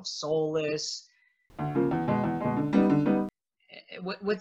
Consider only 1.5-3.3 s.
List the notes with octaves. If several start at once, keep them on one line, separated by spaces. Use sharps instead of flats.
D2
C#3 F3 A#3
E2
B2 G#3
E2
B2 G#3
D3
G3 B3 D#4
D3
G3 B3 D#4